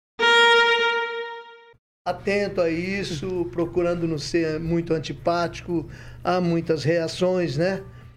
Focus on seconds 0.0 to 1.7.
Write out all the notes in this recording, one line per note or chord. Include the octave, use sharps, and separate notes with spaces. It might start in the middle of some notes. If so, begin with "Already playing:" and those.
A#4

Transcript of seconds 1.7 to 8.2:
atento a isso, procurando não ser muito antipático, há muitas reações, né?